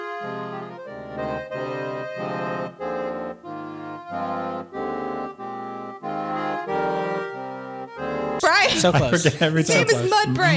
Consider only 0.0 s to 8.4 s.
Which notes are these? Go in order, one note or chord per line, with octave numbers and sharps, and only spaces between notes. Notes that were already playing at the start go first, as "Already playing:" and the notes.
Already playing: F4 G#4
C3 F3 G#3
G4
G#4
A#4
C5
D2 C3 D#3 G#3 A#4 D5
C5 D#5
D2 C3 G3 C5 D#5
D2 C3 F3 G#3 C4
D#2 D3 F3 C4 G#4 C5
G#2 D#3 A#3 F4
G2 F3 G#3 C4
D#2 D3 G#3 C4 G4
A#2 G#3 C4 G4
D#2 D#3 G#3 C4 F4
F4 G#4
F2 D#3 G3 G4 A#4
C3 G3 C4
A#4
D#2 D3 G3 C4 G#4 C5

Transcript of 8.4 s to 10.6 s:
Brian. So close. Every his name time. is Mudbray.